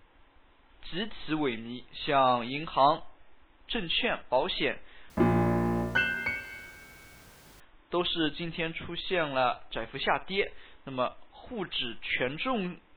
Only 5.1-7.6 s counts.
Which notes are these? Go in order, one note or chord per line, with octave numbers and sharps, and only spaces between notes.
A#1 A#2
F#6 G6 C7 E7
C#7